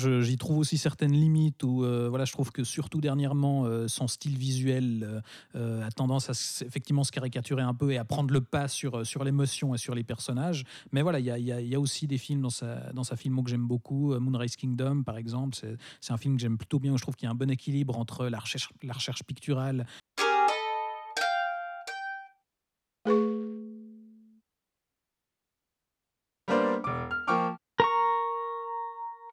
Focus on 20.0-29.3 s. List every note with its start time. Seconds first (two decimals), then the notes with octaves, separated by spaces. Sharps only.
20.18 C#4 G4 G#4 A#4
20.48 A4 D#5 B5
21.17 F5 G5
21.87 G5
23.05 A3 G#4 B4 C#6
26.48 G3 A#3 B3 D4 C5 D5
26.84 E1 D6
27.11 F6
27.27 F3 A#3 G5 C#6 D6 F6
27.80 A#4 A#5 C#6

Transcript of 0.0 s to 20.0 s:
Je- J'y trouve aussi certaines limites où, euh, voilà, je trouve que surtout dernièrement, euh, son style visuel euh, a tendance à effectivement se caricaturer un peu et à prendre le pas sur, sur l'émotion et sur les personnages. Mais voilà, il y a, il y a- y a aussi des films dans sa, dans sa filmo que j'aime beaucoup. Moonrise Kingdom, par exemple, c'est c'est un film que j'aime plutôt bien. où Je trouve qu'il y a un bon équilibre entre la recherche, la recherche picturale